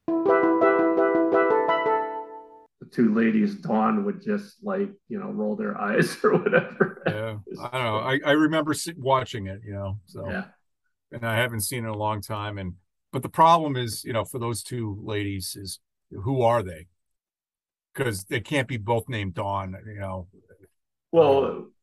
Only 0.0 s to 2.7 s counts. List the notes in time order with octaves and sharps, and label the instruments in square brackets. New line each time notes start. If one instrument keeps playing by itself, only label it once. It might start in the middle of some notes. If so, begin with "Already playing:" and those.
[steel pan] E4
G4 B4 E5
E4
G4 B4 E5
E4
G4 B4 E5
E4
G4 B4 E5
A4
E5 B5
A4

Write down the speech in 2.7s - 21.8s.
the two ladies Dawn would just like you know roll their eyes or whatever. Yeah, I don't know. I, I remember watching it, you know. So yeah, and I haven't seen it in a long time. And but the problem is, you know, for those two ladies is who are they? Because they can't be both named Dawn, you know. Well,